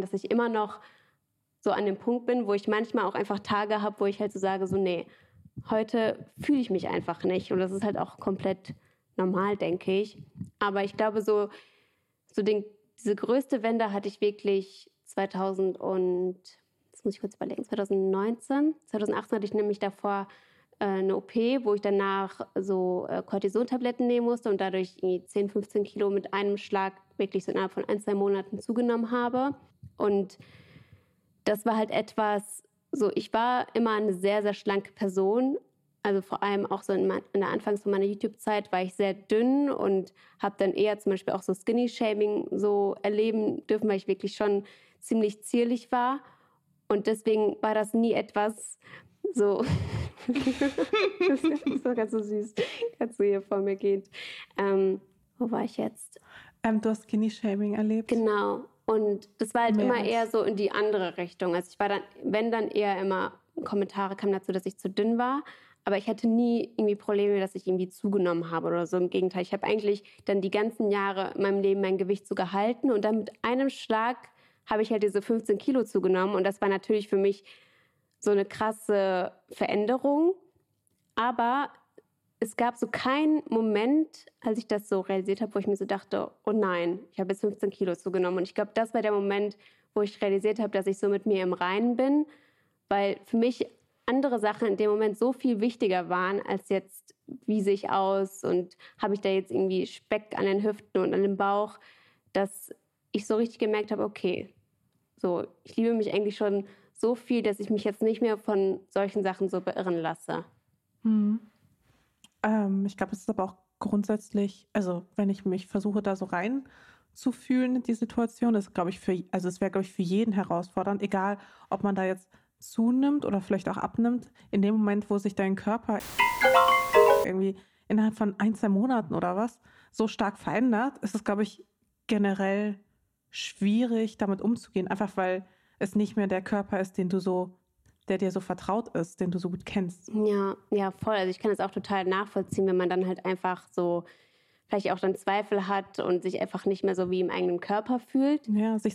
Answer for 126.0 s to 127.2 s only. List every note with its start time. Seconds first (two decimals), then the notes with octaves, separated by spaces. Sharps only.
126.19 A#5 B5 B6 C7 D#7 F#7
126.41 C5 G5 G#5 F#6 G#6 C7
126.54 F5 A#5 C6 C#6 E6 F6
126.68 C#6 C7
126.93 G#4 A#4 D#5 A#5 C6 B6
127.06 C#5 G#5 B5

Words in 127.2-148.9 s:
irgendwie innerhalb von ein, zwei Monaten oder was so stark verändert, ist es, glaube ich, generell schwierig, damit umzugehen, einfach weil es nicht mehr der Körper ist, den du so, der dir so vertraut ist, den du so gut kennst. Ja, ja, voll. Also ich kann es auch total nachvollziehen, wenn man dann halt einfach so vielleicht auch dann Zweifel hat und sich einfach nicht mehr so wie im eigenen Körper fühlt. Ja, sich